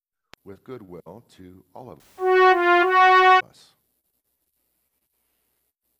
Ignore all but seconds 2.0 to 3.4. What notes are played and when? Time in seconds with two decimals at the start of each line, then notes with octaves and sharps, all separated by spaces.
2.20 F#4
2.51 F4
2.81 F#4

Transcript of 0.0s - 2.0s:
with goodwill to all of